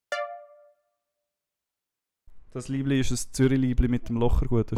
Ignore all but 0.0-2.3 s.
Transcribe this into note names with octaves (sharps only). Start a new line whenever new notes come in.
D5 F5